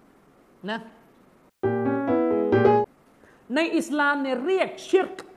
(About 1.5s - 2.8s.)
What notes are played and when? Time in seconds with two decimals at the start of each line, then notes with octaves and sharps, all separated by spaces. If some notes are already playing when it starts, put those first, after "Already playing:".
1.63 A#2 G4
1.85 C#4
2.07 B3 E4
2.31 G#3
2.52 A#2 G4
2.65 G#4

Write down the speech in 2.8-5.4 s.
ในอิสลามเนี่ยเรียกชิรก